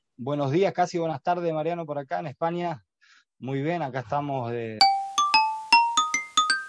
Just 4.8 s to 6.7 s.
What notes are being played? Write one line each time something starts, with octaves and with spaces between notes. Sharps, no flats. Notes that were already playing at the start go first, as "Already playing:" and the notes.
G5
D6
A5
A#5
D#6
C7
D#6
G6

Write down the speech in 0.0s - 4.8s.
buenos días, casi buenas tardes, Mariano, por acá en España. Muy bien, acá estamos